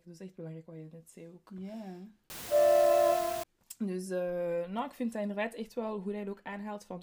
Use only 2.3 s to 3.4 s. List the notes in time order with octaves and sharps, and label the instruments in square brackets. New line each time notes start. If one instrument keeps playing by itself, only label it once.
[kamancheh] F4 E5 [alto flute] D5